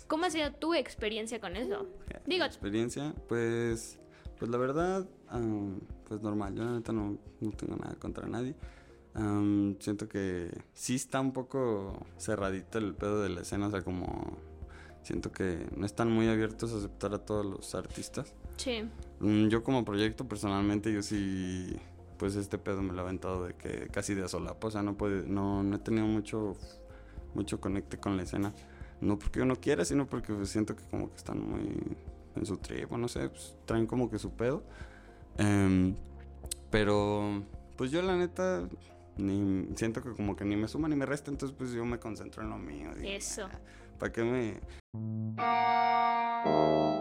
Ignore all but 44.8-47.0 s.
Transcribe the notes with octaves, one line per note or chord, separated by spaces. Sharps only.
A2
A#3 F#5 D6
D#2 G#3 E5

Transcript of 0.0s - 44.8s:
¿Cómo ha sido tu experiencia con eso? Digo, experiencia, pues, pues la verdad, pues normal. Yo la neta no, no tengo nada contra nadie. Siento que sí está un poco cerradito el pedo de la escena, o sea, como siento que no están muy abiertos a aceptar a todos los artistas. sí, Yo como proyecto personalmente yo sí pues este pedo me lo he aventado de que casi de a solapa, o sea, no puede no, no he tenido mucho mucho conecte con la escena. No porque yo no quiera, sino porque pues, siento que como que están muy en su tribu, no sé, pues, traen como que su pedo. Em, pero pues yo la neta ni siento que como que ni me suma ni me resta, entonces pues yo me concentro en lo mío. Eso. ¿Para qué me